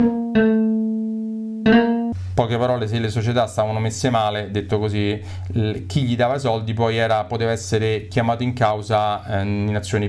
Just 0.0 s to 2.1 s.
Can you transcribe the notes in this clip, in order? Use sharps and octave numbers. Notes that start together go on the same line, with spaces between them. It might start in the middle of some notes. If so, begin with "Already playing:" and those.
Already playing: A#3
A3
A3
A#3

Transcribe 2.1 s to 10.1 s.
poche parole, se le società stavano messe male, detto così, chi gli dava i soldi poi era, poteva essere chiamato in causa eh, in azioni